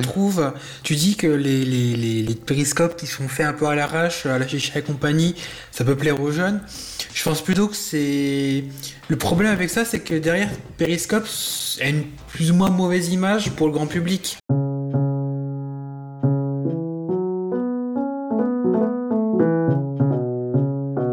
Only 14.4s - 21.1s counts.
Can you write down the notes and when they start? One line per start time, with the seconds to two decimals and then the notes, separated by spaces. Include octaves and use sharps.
14.49 C#3
14.94 C#3
16.23 C#3
16.65 E3
17.09 F#3
17.52 B3
17.96 C#4
18.30 A3
18.39 B3
18.64 F#3
18.74 A3
18.81 B3
19.10 A3
19.33 F#3
19.40 E3
19.68 C#3
20.00 C#3
20.10 B2
20.54 C#3
20.97 B2